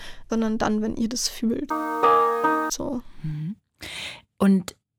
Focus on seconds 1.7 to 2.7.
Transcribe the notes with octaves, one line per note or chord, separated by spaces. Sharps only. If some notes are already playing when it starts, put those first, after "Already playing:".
Already playing: A#3 D#4
A#3 D#5 G#5
D#4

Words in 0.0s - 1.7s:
sondern dann, wenn ihr das fühlt.